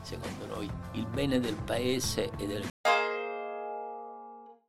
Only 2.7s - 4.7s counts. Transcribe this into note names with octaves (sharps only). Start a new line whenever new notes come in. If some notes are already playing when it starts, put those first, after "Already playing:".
A#3 G#4 A#4 C5 D#5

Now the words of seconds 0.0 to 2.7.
Secondo noi il bene del paese e delle